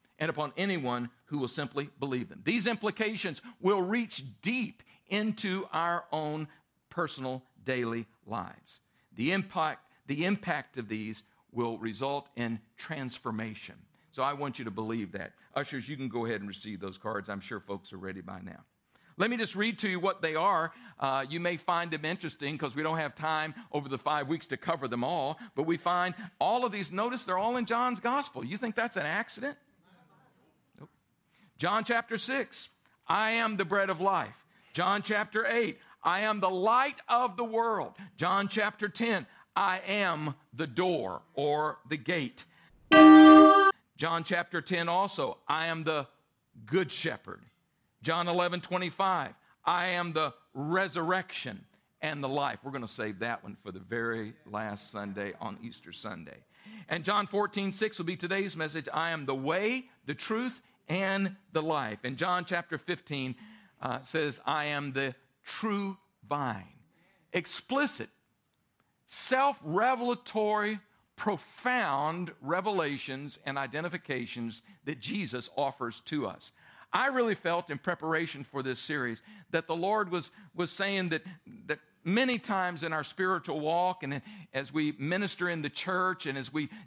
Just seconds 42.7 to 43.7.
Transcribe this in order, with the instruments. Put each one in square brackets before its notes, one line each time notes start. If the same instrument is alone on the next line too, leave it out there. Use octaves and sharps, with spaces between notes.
[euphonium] D#4 [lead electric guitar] G4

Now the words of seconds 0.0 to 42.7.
and upon anyone who will simply believe them. These implications will reach deep into our own personal daily lives. The impact, the impact of these will result in transformation. So I want you to believe that. Ushers, you can go ahead and receive those cards. I'm sure folks are ready by now. Let me just read to you what they are. Uh, you may find them interesting because we don't have time over the five weeks to cover them all, but we find all of these, notice they're all in John's gospel. You think that's an accident? John chapter 6, I am the bread of life. John chapter 8, I am the light of the world. John chapter 10, I am the door or the gate.